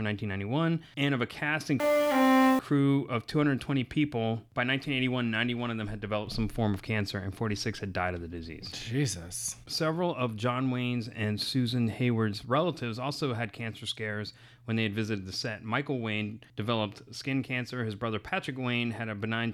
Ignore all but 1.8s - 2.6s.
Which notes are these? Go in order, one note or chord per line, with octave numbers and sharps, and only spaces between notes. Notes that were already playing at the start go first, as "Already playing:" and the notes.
Already playing: D4
C4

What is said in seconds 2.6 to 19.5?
crew of 220 people, by 1981, 91 of them had developed some form of cancer, and 46 had died of the disease. Jesus. Several of John Wayne's and Susan Hayward's relatives also had cancer scares when they had visited the set. Michael Wayne developed skin cancer. His brother Patrick Wayne had a benign